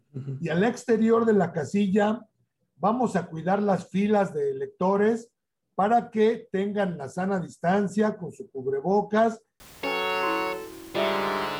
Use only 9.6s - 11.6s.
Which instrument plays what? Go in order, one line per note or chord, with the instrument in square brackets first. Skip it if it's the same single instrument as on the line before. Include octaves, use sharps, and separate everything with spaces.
[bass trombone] F#3 [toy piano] C#4 B4 G#5 [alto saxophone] A4 [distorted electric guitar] C#5
[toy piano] E4 F#4
[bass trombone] G#2 [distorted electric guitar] D3 [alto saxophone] G3 [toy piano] F4 D#5 E5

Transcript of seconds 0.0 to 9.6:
Y al exterior de la casilla vamos a cuidar las filas de electores para que tengan la sana distancia con su cubrebocas